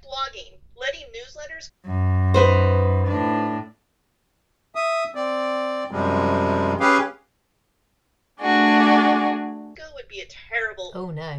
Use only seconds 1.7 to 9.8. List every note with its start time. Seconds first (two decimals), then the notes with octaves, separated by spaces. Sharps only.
1.86 F#2
2.34 D#4 B4 C5
3.07 A2 D4
4.75 E5 D#6
5.15 C4 D5
5.91 F#2 C3 F3 G3 G#3
6.80 C#4 G4 G#4 B4 F5
8.41 A3 D4 F#4 G#4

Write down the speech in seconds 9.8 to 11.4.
go would be a terrible, Oh no.